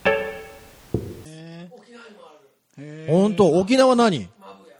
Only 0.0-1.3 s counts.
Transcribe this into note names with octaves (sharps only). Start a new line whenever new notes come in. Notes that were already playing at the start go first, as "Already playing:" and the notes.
A4 C#5 G5 A5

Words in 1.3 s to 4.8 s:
や沖縄にもあるほんと、沖縄何？